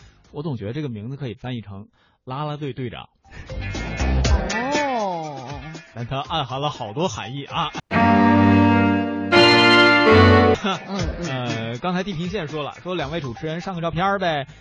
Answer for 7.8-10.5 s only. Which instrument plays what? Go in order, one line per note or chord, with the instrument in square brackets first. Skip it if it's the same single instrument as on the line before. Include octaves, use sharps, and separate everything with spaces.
[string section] G2 [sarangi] A#3
[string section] A#2 C6 F6 [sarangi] D4 [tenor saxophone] F4
[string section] F#2 B3 F#4 [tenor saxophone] A3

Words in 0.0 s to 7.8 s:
我总觉得这个名字可以翻译成啦啦队队长。它暗含了好多含义啊。